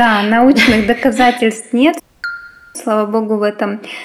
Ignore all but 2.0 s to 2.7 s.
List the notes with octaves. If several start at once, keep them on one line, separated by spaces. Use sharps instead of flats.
F6